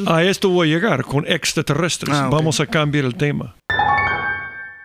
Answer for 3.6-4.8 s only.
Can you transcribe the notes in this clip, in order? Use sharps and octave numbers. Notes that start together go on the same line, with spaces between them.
A6
G#5
C#6
C#7
G6